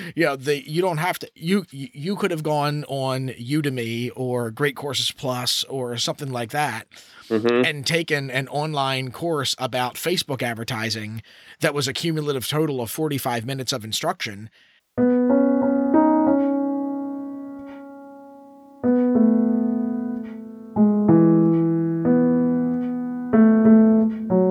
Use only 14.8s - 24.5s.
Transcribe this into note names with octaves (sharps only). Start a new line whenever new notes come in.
B3
C#4
C#4
D#4
C#4
B3
A3
G#3
E3
B3
A3
A3
F#3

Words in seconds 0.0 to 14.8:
You know, the you don't have to you you could have gone on Udemy or Great Courses Plus or something like that hmm and taken an online course about Facebook advertising that was a cumulative total of 45 minutes of instruction.